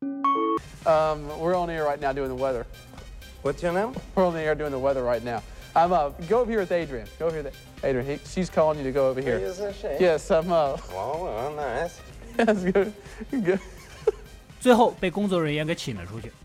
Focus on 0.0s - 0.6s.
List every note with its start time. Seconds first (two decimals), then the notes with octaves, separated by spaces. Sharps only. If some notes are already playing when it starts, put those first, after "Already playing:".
0.02 C#4
0.24 C#6
0.35 E4 A4